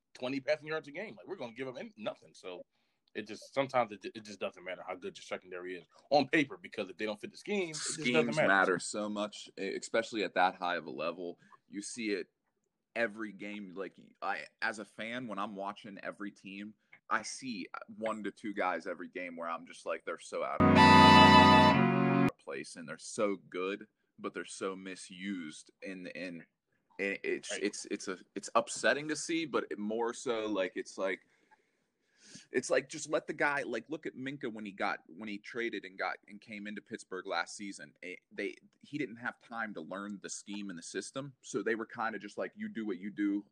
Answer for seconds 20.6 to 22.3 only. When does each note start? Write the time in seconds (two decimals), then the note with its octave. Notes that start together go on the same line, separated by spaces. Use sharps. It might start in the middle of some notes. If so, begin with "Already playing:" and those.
Already playing: F#2 D#3 G#3 B3
20.75 A5 B5
21.74 C#3 F#3 A#3 C#4 F4